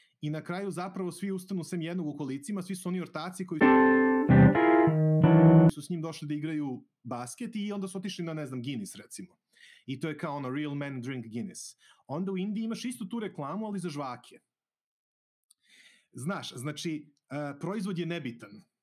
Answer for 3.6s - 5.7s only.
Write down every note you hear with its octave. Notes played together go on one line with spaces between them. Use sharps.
C4 D4 G4 A4
E2 C3 G3 D4 G4
E4 F4 G#4 A#4
D#3
D#3 E3 F#3 D4 E4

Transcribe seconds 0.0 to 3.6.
i na kraju zapravo svi ustanu sem jednog u kolicima, svi su oni ortaci koji